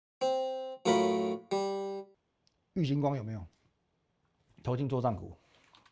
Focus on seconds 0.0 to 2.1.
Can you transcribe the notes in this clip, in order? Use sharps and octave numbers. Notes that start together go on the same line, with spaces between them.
C4
F#2 A2 F4 A#4 B5
G3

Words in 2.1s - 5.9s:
玉金光有没有？投进做账股